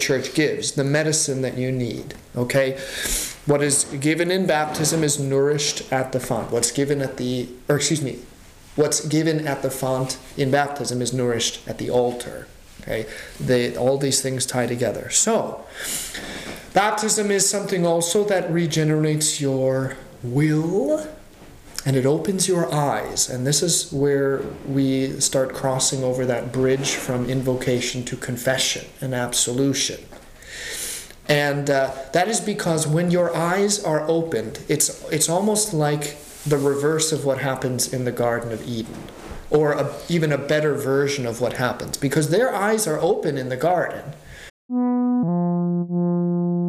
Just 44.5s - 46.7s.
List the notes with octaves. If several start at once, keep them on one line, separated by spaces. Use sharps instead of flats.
B3
E3
F3
F3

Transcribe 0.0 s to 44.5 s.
church gives the medicine that you need. Okay? What is given in baptism is nourished at the font. What's given at the, or excuse me, what's given at the font in baptism is nourished at the altar. Okay? All these things tie together. So, baptism is something also that regenerates your will and it opens your eyes. And this is where we start crossing over that bridge from invocation to confession and absolution. And uh, that is because when your eyes are opened, it's, it's almost like the reverse of what happens in the Garden of Eden, or a, even a better version of what happens, because their eyes are open in the garden.